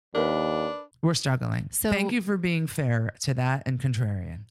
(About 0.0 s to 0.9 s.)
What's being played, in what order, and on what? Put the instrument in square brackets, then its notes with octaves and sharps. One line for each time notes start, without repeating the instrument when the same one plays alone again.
[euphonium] D#2 [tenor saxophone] D4 [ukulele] A#4 B4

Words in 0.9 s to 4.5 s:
We're struggling. So- thank you for being fair to that and contrarian.